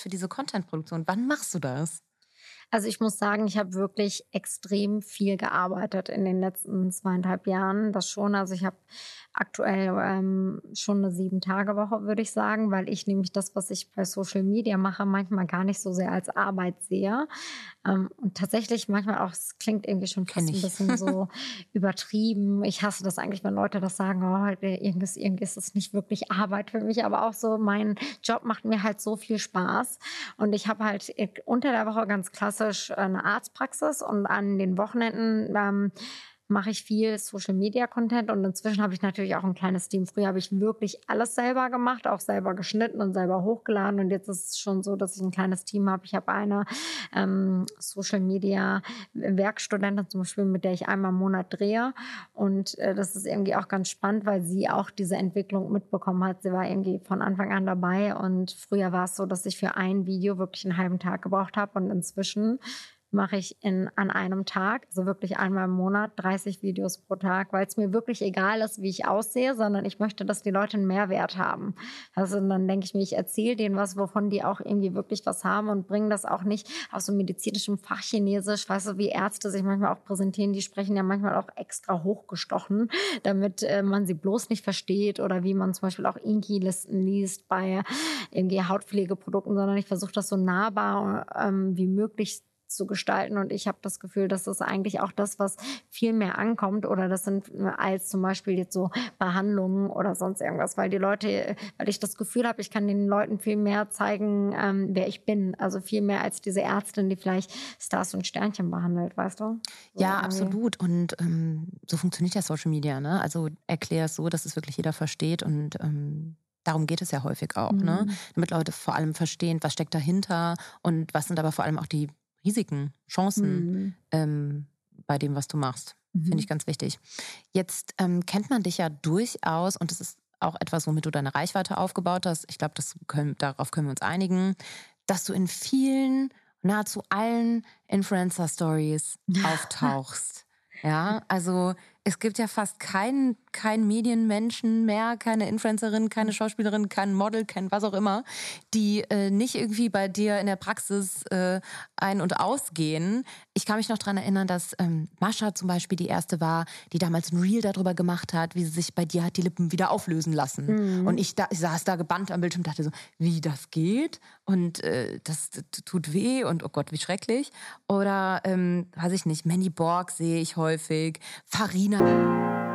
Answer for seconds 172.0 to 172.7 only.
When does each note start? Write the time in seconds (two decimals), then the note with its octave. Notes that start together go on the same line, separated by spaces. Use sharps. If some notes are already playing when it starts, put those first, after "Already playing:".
Already playing: A#2 F3 G#3 C4